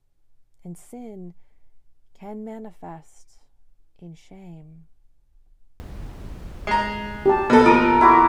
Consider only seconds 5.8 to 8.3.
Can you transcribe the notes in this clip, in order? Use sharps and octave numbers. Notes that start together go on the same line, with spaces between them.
G#3 A#5
G4 A5
B2 A4
F4 A#4 D#6
E4 F#4 D6